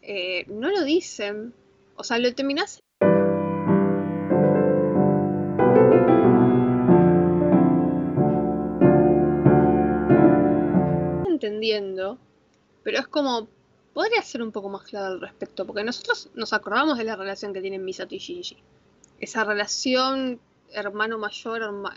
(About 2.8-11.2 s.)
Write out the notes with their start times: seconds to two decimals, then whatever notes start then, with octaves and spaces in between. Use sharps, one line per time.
3.01 G2 E3 B4 D5
3.67 G2 E3
4.30 G2 D3 F3 C5
4.43 B4
4.55 A4 C5
4.95 G2 D3 F3
5.59 C2 B2 G4 B4
5.70 B4
5.75 A4 C5
5.91 F4 A4
6.07 E4 G4
6.24 C2 B2
6.88 F2 D3 F3
7.41 D4
7.52 F2 D3 F3 C4 E4
8.17 D2 D3 F3
8.81 D2 D3 F3 D4 F4
9.45 D2 D3 F3
10.09 D2 D3 F3 F4
10.17 E4
10.23 D4 F4
10.74 F2 D3 F3